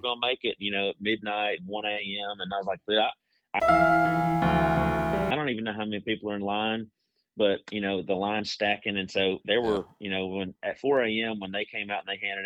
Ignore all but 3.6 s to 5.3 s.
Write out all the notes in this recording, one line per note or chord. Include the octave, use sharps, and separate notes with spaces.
E5
E3 F5
E3
D2
D2
G3